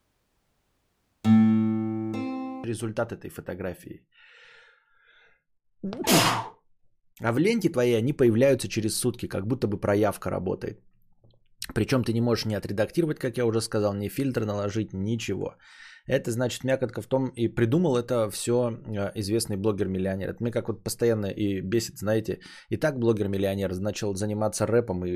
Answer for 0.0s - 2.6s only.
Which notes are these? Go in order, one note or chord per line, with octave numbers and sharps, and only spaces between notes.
A2
C4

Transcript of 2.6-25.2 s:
результат этой фотографии. А в ленте твоей они появляются через сутки, как будто бы проявка работает. Причем ты не можешь не отредактировать, как я уже сказал, ни фильтр наложить, ничего. Это значит мякотка в том, и придумал это все э, известный блогер-миллионер. Это мне как вот постоянно и бесит, знаете, и так блогер-миллионер начал заниматься рэпом, и